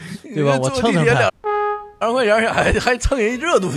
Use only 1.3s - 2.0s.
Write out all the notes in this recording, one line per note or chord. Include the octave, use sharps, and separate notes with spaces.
G#4